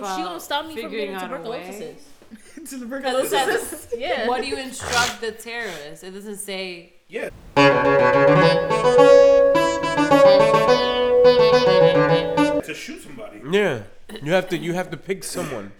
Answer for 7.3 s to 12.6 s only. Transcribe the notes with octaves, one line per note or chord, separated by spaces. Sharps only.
C#3
B2
C#3
B2
C#3
D3
F#3
E3
A3
B3
C#4
E4
E4
D4
C#4
G3
A3
A3
B3
B3
A3
B3
F#3
E3
D3
E3
D4